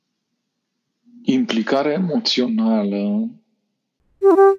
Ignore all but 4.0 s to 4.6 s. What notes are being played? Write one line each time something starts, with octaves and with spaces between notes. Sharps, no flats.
G4
E4
G4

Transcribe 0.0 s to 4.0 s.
Implicarea emoțională,